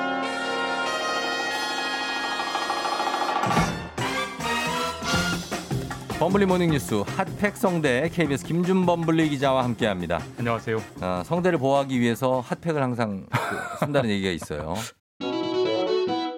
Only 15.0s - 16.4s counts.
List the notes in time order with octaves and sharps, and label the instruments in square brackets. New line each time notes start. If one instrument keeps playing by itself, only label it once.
[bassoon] B2 [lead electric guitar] C#4
[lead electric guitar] E4
E4
F#4
[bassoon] A2 [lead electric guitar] E4
[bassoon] F#3
[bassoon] A3 [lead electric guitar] F#4
[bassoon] B3 [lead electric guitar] E4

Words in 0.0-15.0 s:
범블리 모닝 뉴스 핫팩 성대 KBS 김준범블리 기자와 함께합니다. 안녕하세요. 어, 성대를 보호하기 위해서 핫팩을 항상 그 쓴다는 얘기가 있어요.